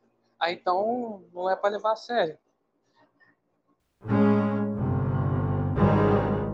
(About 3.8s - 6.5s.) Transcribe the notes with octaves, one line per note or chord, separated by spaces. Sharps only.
A2 G#3 C#4
G1 C3
G#1 C#2 G#2 D#3 G3 G#3